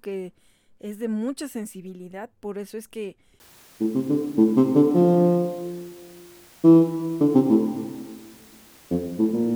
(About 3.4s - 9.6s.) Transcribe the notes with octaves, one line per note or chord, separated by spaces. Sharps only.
A2
C3
D3
A2
C3
D3
F3
E3
D3
C3
A2
F2
A2
A#2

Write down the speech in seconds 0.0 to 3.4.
Que es de mucha sensibilidad, por eso es que